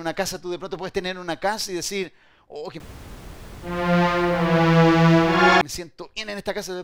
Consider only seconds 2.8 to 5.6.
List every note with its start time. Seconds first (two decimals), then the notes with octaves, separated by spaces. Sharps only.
3.62 F3
4.25 E3
5.22 F#3 F4 G#5 C#6 F6 A6